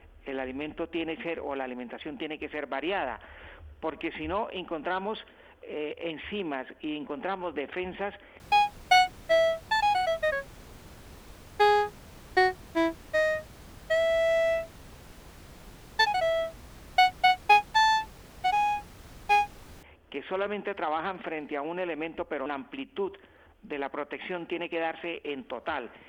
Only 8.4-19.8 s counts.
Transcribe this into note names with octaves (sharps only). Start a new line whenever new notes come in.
G#5
F#5
E5
A5
G#5
F#5
E5
D#5
C#5
G#4
F#4
E4
D#5
E5
A5
G#5
F#5
E5
F#5
F#5
G#5
A5
F#5
G#5
G#5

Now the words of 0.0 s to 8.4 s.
el alimento tiene que ser, o la alimentación tiene que ser variada, porque si no encontramos eh, enzimas y encontramos defensas